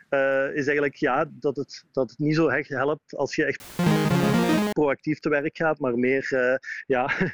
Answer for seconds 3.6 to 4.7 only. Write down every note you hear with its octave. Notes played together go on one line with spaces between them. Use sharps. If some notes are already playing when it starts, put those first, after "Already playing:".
F3
D#3 G#3
C#3 F3
G#3
F3 A#3
D#4
G#3